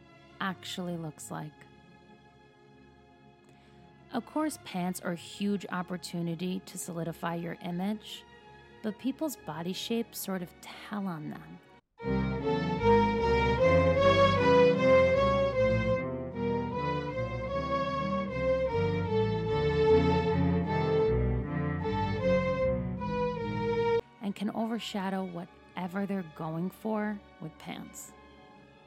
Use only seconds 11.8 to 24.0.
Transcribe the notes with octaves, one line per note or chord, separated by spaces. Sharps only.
C2 C3 D#3 G3 A#4
E2 C#3 F#3 A4
G#1 G#2 F3 A#4
C#2 B2 G3 A#4
F2 C#3 E3 C5
G1 G2 E3 G3 C#5
F2 C#3 E3 G3 B4
F2 C3 F3 C5
C#2 B2 G3 C#5
A#1 A2 F3 C5
E2 C3 F3
E2 B2 G3 A#4
D#2 D3 F3 B4
B1 A#2 F#3 C5
D2 C3 E3 G3 C#5
D#2 D#3 G3
C#2 C3 F3 C5
G1 F#2 D3 F3 A#4
A1 A2 E3 G3 A4
D#2 D3 F3 A4
E2 C#3 F3
F2 C#3 F3
F2 C3 D#3 G3 A4
B1 B2 G3
F2 D3 F3
A1 G2 D3 G3 A4
G#1 F#2 C#3 F#3 C5
C#2 B2 F#3
G#1 G#2 E3 B4
A#1 G#2 D#3 A#4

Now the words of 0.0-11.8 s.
actually looks like. Of course, pants are a huge opportunity to solidify your image, but people's body shapes sort of tell on them